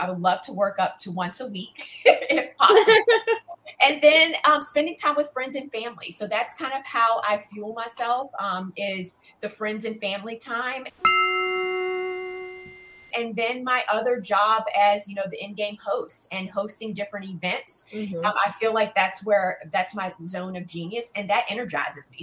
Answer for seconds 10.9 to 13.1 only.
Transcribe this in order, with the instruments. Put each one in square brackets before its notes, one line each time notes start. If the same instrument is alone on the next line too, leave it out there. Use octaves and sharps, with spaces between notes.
[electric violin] F#4 [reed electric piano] E6 [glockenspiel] C7 F7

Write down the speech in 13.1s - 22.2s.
And then my other job as, you know, the in-game host and hosting different events. Mhm. Um, I feel like that's where that's my zone of genius and that energizes me.